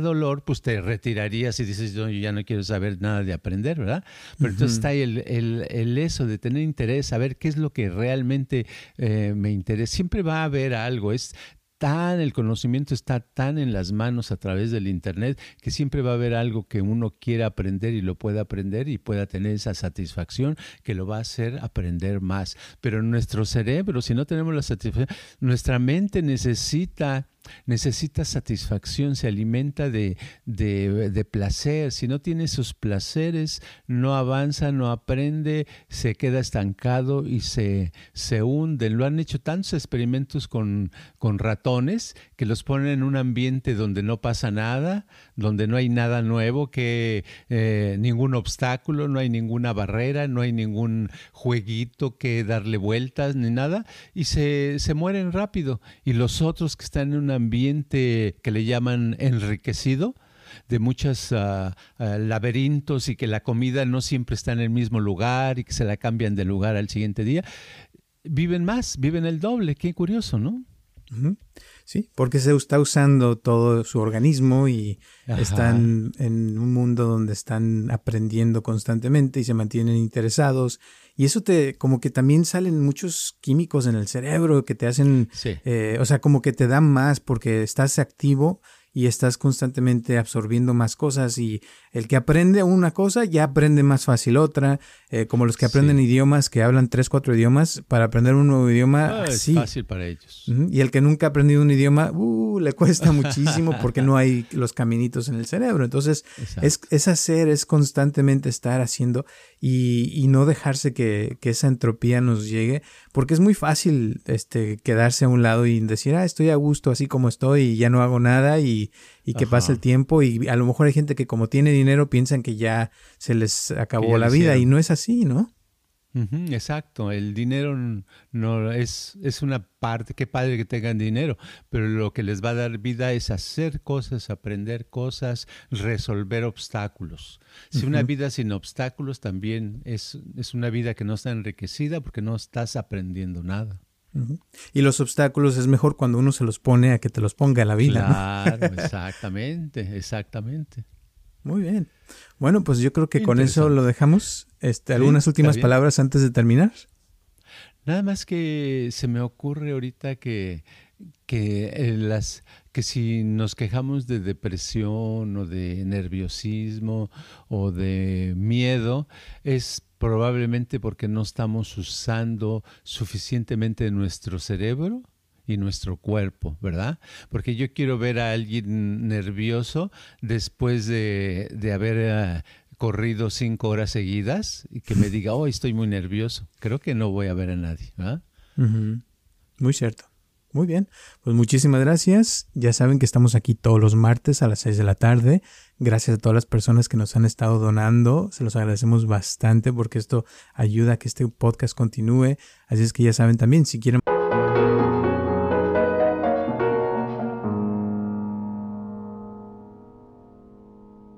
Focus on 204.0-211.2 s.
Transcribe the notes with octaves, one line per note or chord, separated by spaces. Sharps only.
F3 G#4 B4
A#2 G#4 B4
G#4
B3 F#4 A#4
F2 G#4
C#4 F#4
F#3 G#4
D#4 G#4 B4
A#3 B4 D#5
D#4 D#5 F#5
A#3 C#5 F5
B2
F#4 A#4
B2
A#3
A#3
G#2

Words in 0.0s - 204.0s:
dolor, pues te retirarías y dices, yo ya no quiero saber nada de aprender, ¿verdad? Pero entonces está ahí el, el, eso de tener interés, saber qué es lo que realmente eh, me interesa. Siempre va a haber algo, es tan, el conocimiento está tan en las manos a través del Internet que siempre va a haber algo que uno quiera aprender y lo pueda aprender y pueda tener esa satisfacción que lo va a hacer aprender más. Pero nuestro cerebro, si no tenemos la satisfacción, nuestra mente necesita necesita satisfacción, se alimenta de, de, placer. Si no tiene sus placeres, no avanza, no aprende, se queda estancado y se, se hunde. Lo han hecho tantos experimentos con, con ratones que los ponen en un ambiente donde no pasa nada, donde no hay nada nuevo, que eh, ningún obstáculo, no hay ninguna barrera, no hay ningún jueguito que darle vueltas ni nada, y se, se mueren rápido. Y los otros que están en ambiente que le llaman enriquecido, de muchos ah, ah, laberintos y que la comida no siempre está en el mismo lugar y que se la cambian de lugar al siguiente día, viven más, viven el doble. Qué curioso, ¿no? Sí, porque se está usando todo su organismo y están en un mundo donde están aprendiendo constantemente y se mantienen interesados. Y eso te, como que también salen muchos químicos en el cerebro que te hacen, eh, o sea, como que te dan más porque estás activo y estás constantemente absorbiendo más cosas y el que aprende una cosa ya aprende más fácil otra, eh, como los que aprenden idiomas, que hablan tres, cuatro idiomas, para aprender un nuevo idioma, ah, es fácil para ellos. Y el que nunca ha aprendido un idioma, uh, le cuesta muchísimo porque no hay los caminitos en el cerebro. Entonces, es, es, hacer, es constantemente estar haciendo y, y no dejarse que, que, esa entropía nos llegue, porque es muy fácil este, quedarse a un lado y decir, ah, estoy a gusto así como estoy y ya no hago nada y y, que pasa el tiempo y a lo mejor hay gente que como tiene dinero piensan que ya se les acabó la vida y no es así, ¿no? exacto, el dinero no es, es una parte, qué padre que tengan dinero, pero lo que les va a dar vida es hacer cosas, aprender cosas, resolver obstáculos. Si una vida sin obstáculos también es, es una vida que no está enriquecida porque no estás aprendiendo nada. Y los obstáculos es mejor cuando uno se los pone a que te los ponga la vida. Claro, exactamente, exactamente. Muy bien. Bueno, pues yo creo que con eso lo dejamos. Este, ¿Algunas últimas palabras antes de terminar? Nada más que se me ocurre ahorita que, que, eh, las, que si nos quejamos de depresión o de nerviosismo o de miedo, es probablemente porque no estamos usando suficientemente nuestro cerebro y nuestro cuerpo, ¿verdad? Porque yo quiero ver a alguien nervioso después de, haber eh, corrido cinco horas seguidas y que me diga, oh, estoy muy nervioso. Creo que no voy a ver a nadie. Muy cierto. Muy bien, pues muchísimas gracias. Ya saben que estamos aquí todos los martes a las 6 de la tarde. Gracias a todas las personas que nos han estado donando. Se los agradecemos bastante porque esto ayuda a que este podcast continúe. Así es que ya saben también, si quieren